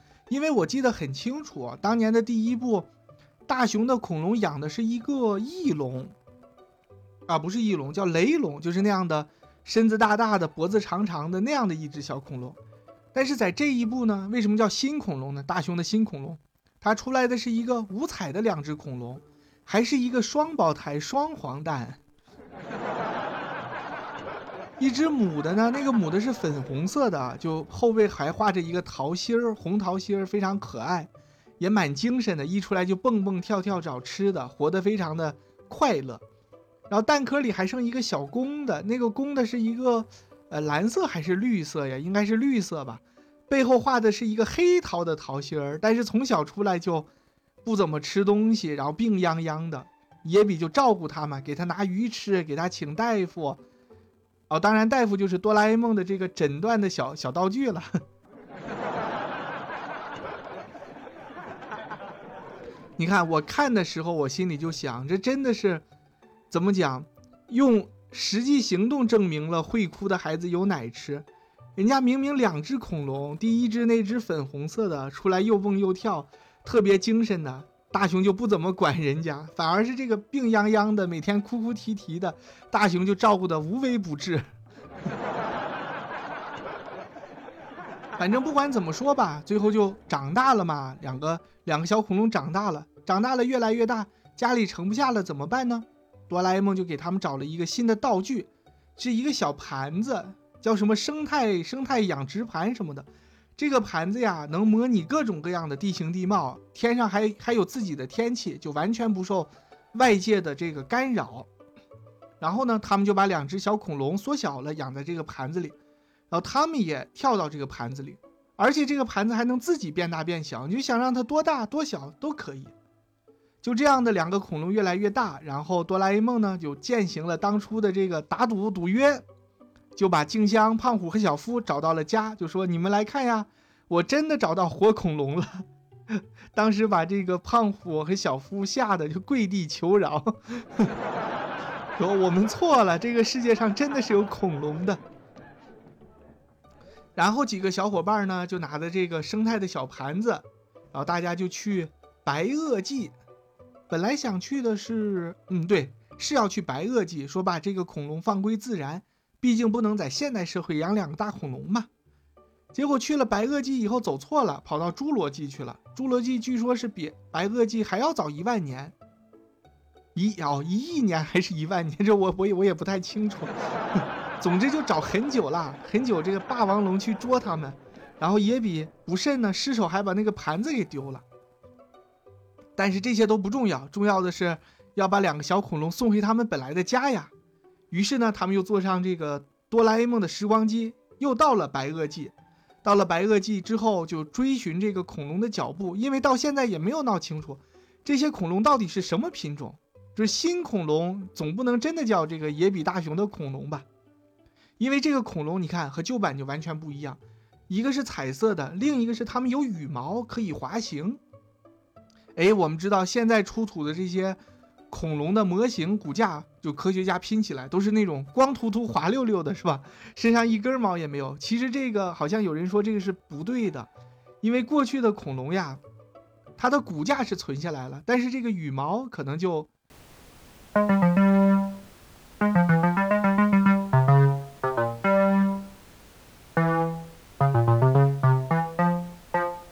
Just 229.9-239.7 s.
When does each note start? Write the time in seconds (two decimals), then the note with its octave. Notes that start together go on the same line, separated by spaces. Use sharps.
230.76 G#3
230.89 G3
231.02 F3
231.17 G3
232.41 G#3
232.55 F3
232.69 E3
232.83 F3
232.97 G3
233.11 G#3
233.24 G3
233.38 G#3
233.52 G3
233.66 G3
233.93 C3
234.08 C#3
234.63 C3
234.77 A#2
235.04 G3
236.57 E3
237.40 C#3
237.54 A#2
237.67 A#2
237.82 C3
237.95 C#3
238.23 C3
238.51 E3
238.79 F3
239.34 F3